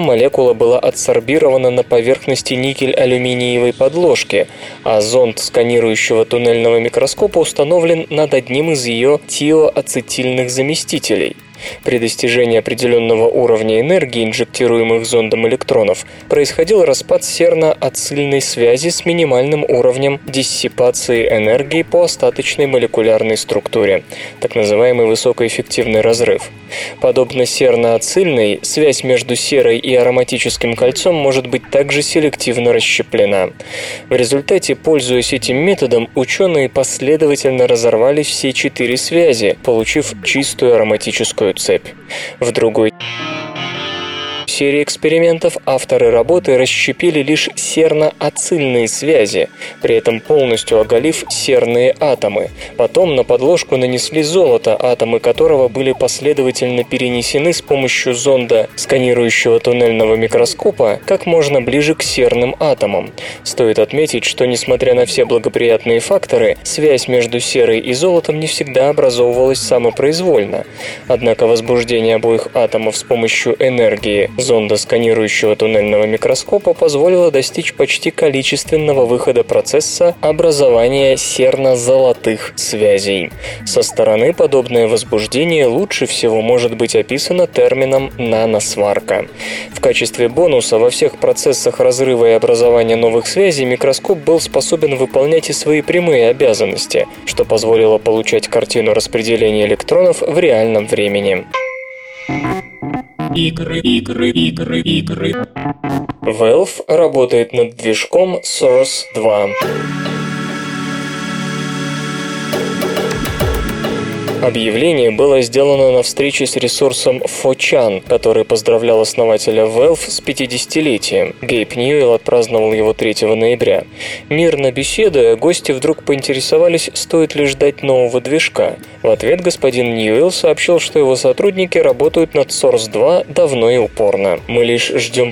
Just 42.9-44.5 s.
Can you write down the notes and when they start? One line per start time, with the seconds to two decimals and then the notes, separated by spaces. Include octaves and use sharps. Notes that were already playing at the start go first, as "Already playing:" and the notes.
Already playing: F3 F4
43.01 A#2
43.19 D#3 D#4
43.31 D3 D4
43.55 F2 C3 F3
43.74 G2 D3 G3
43.92 F2 F3